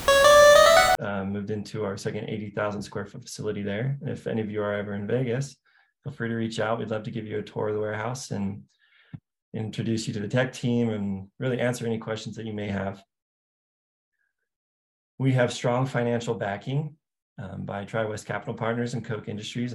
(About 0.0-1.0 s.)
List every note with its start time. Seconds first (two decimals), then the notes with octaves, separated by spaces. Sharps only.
0.08 C#5
0.24 D5
0.55 D#5
0.66 E5
0.77 F#5